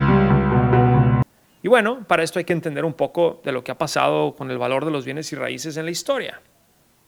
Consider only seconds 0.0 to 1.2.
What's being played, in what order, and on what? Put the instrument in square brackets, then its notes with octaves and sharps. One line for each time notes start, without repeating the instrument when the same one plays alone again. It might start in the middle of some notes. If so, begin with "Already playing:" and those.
Already playing: [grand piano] C#2
G3
C#2
B2
B2
C#2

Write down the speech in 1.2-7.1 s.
Y bueno, para esto hay que entender un poco de lo que ha pasado con el valor de los bienes y raíces en la historia.